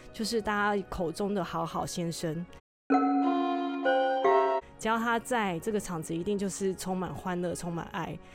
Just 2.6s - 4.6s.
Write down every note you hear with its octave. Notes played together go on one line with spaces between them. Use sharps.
C#4 A#4 F#5
F4
C5 G5
G4 E5 F5 A#5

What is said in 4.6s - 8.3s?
只要他在这个场子，一定就是充满欢乐、充满爱，